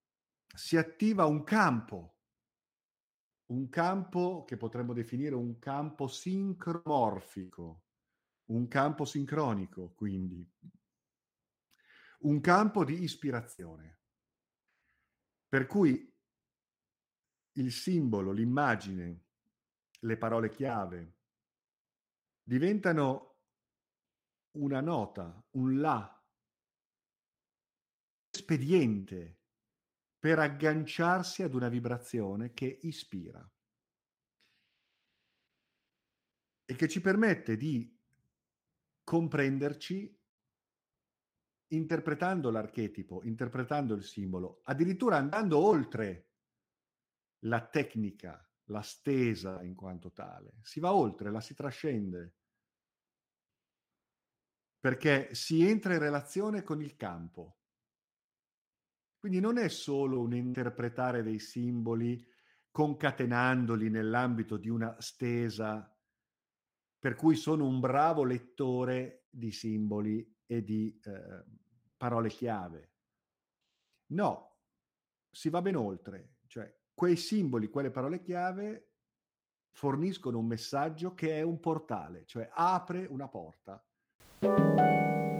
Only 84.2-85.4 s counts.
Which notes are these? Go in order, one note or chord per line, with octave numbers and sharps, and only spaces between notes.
G#3 G4 B4 D5
D#3 F3 G3 C#4
F#5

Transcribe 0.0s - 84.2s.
Si attiva un campo un campo che potremmo definire un campo sincromorfico, un campo sincronico, quindi un campo di ispirazione. Per cui il simbolo, l'immagine, le parole chiave. Diventano una nota, un la, espediente per agganciarsi ad una vibrazione che ispira. E che ci permette di comprenderci interpretando l'archetipo, interpretando il simbolo, addirittura andando oltre la tecnica, la stesa in quanto tale. Si va oltre, la si trascende, perché si entra in relazione con il campo. Quindi non è solo un interpretare dei simboli concatenandoli nell'ambito di una stesa, per cui sono un bravo lettore di simboli e di eh, parole chiave. No, si va ben oltre, cioè quei simboli, quelle parole chiave forniscono un messaggio che è un portale, cioè apre una porta